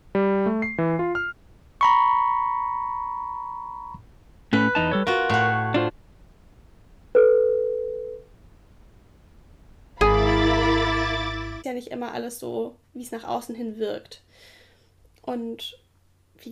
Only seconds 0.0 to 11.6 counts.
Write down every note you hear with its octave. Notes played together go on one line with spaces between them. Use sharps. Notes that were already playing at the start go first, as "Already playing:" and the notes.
G3
A3
C7
E3
F4
F6
A#5 B5 C#6
A2 A3 C#4 B4
E2 D#4 A5
G3 A4 C#5
F4 F#4 A#4
A2 F#5
D4 F4 C5
A4 B4
G#1 E4 G#4 A#4 F5 B5 D6 A6